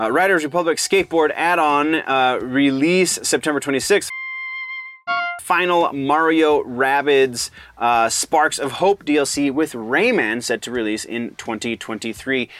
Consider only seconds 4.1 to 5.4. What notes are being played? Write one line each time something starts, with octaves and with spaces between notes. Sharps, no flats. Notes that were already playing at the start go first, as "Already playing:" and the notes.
Already playing: C6
F5 C#6
C6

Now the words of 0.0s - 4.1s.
Uh, Riders Republic Skateboard add-on uh, release September 26th.